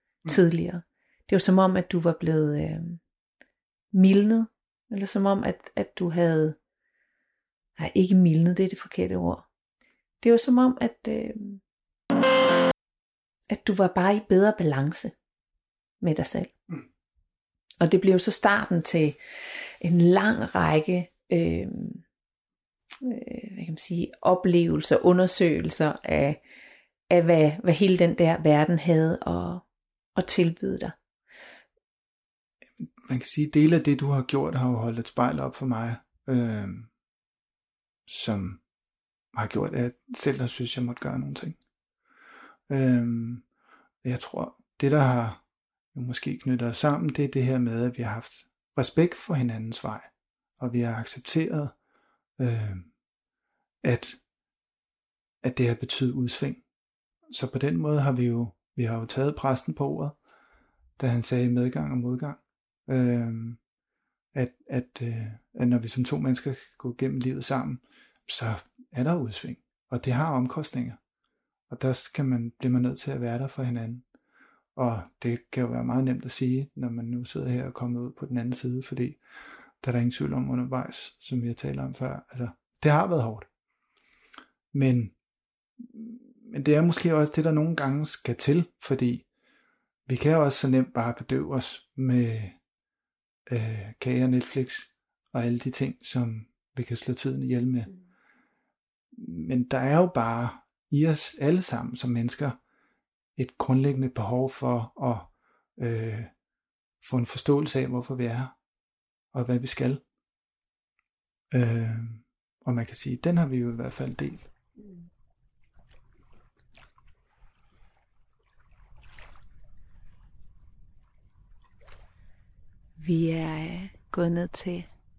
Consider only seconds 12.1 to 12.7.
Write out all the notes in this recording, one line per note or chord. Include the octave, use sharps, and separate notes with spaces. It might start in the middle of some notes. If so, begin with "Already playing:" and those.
Already playing: B2 F#3 A#3 C#4
C5
F3 A3 C4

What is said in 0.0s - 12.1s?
mm. tidligere. Det var som om, at du var blevet øh, mildnet, eller som om, at, at du havde, nej, ikke mildnet, det er det forkerte ord, det var som om, at, øh,